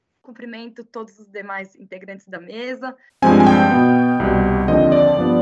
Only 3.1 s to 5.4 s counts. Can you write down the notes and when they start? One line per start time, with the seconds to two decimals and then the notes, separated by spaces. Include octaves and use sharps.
3.22 G2 F3 G#3 C4 G#5
3.40 G#5
3.47 G5
3.71 B2 B3
4.20 C2 B2 G3
4.68 D#2 D3 F3 C4 D#5
4.92 D5
5.17 G2 F3 B3